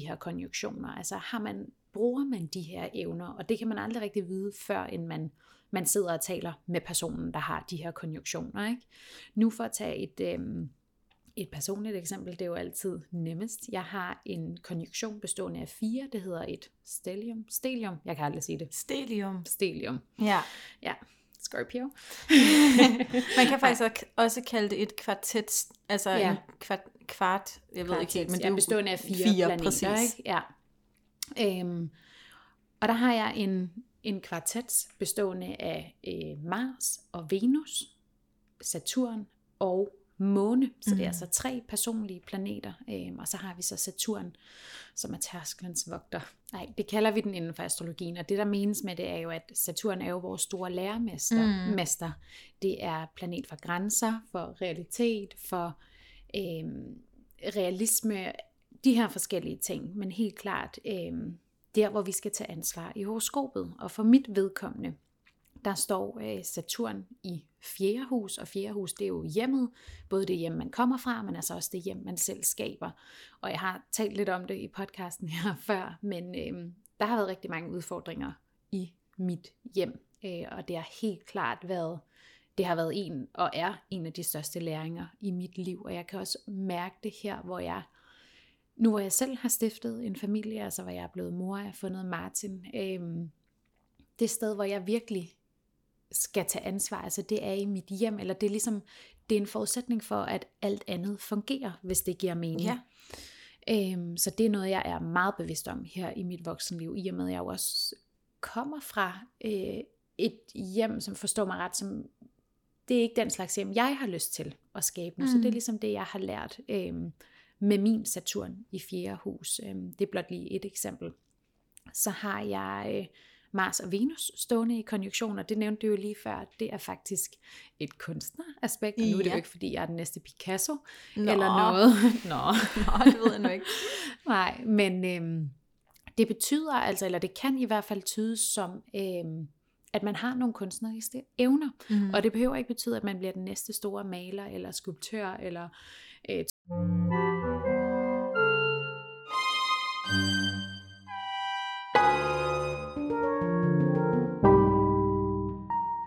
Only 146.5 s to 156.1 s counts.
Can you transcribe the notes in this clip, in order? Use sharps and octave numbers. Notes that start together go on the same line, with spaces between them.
G2 F3
F3 F#4 G4 A5 B5
E2 E3
G3 B3 C5
C#3 A4 F6
C6 D#6
G2 G6
G5 B5
D2 F4 B4 G#5 D#6
D4
A#4
C#5
F3
D3
C4
A#4
B3
C2 G#2 G3 D#4 G4 B5
A#5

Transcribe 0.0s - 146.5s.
her konjunktioner. Altså har man, bruger man de her evner? Og det kan man aldrig rigtig vide, før end man, man sidder og taler med personen, der har de her konjunktioner. Ikke? Nu for at tage et... Øh, et personligt eksempel, det er jo altid nemmest. Jeg har en konjunktion bestående af fire, det hedder et stelium. Stelium, jeg kan aldrig sige det. Stelium. Stelium. Ja. Ja, Scorpio. Man kan faktisk også kalde det et kvartet, altså ja. en kvart, kvart, jeg ved ikke helt, men det er bestående af fire, fire planeter. Præcis. Ikke? Ja. Øhm, og der har jeg en, en kvartet bestående af øh, Mars og Venus, Saturn og måne, så det er mm. altså tre personlige planeter, øhm, og så har vi så Saturn, som er tærskelens vogter. Nej, det kalder vi den inden for astrologien, og det der menes med det er jo, at Saturn er jo vores store lærermester. Mm. Mester. Det er planet for grænser, for realitet, for øhm, realisme, de her forskellige ting, men helt klart øhm, der, hvor vi skal tage ansvar i horoskopet. Og for mit vedkommende, der står øh, Saturn i fjerde hus, og fjerde hus det er jo hjemmet, både det hjem man kommer fra, men altså også det hjem man selv skaber. Og jeg har talt lidt om det i podcasten her før, men øh, der har været rigtig mange udfordringer i mit hjem, øh, og det har helt klart været, det har været en og er en af de største læringer i mit liv, og jeg kan også mærke det her, hvor jeg nu hvor jeg selv har stiftet en familie, altså hvor jeg er blevet mor, jeg har fundet Martin, øh, det sted, hvor jeg virkelig skal tage ansvar, altså det er i mit hjem, eller det er ligesom, det er en forudsætning for, at alt andet fungerer, hvis det giver mening. Ja. Øhm, så det er noget, jeg er meget bevidst om her i mit voksenliv, i og med, at jeg jo også kommer fra øh, et hjem, som forstår mig ret, som det er ikke den slags hjem, jeg har lyst til at skabe nu. Mm. Så det er ligesom det, jeg har lært øh, med min Saturn i fjerde hus. Øh, det er blot lige et eksempel. Så har jeg... Øh, Mars og Venus stående i konjunktioner. Det nævnte du jo lige før. Det er faktisk et kunstneraspekt, og nu er det jo ikke, fordi jeg er den næste Picasso Nå. eller noget. Nå. Nå, det ved jeg nu ikke. Nej, men øhm, det betyder altså, eller det kan i hvert fald tydes som, øhm, at man har nogle kunstneriske evner. Mm. Og det behøver ikke betyde, at man bliver den næste store maler, eller skulptør, eller øh,